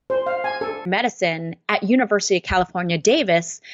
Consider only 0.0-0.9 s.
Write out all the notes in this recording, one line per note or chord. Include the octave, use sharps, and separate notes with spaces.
C5
F5
G#5
A4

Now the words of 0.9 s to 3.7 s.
Medicine at University of California, Davis,